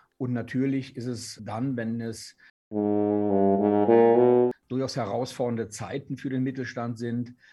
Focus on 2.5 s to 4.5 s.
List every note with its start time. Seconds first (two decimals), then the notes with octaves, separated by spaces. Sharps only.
2.73 G#2
3.30 G2
3.58 G#2
3.87 A#2
4.16 B2